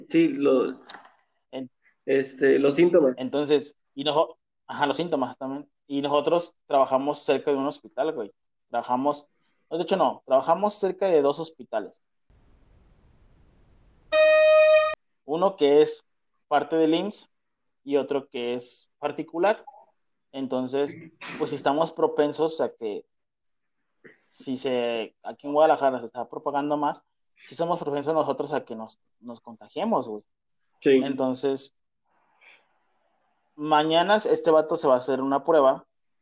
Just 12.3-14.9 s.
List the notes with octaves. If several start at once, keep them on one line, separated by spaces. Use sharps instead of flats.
D#5